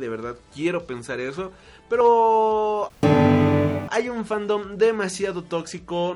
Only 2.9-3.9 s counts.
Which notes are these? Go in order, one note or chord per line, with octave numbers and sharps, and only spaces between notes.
E2 G2 D3 D#3 B3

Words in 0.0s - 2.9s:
de verdad quiero pensar eso. Pero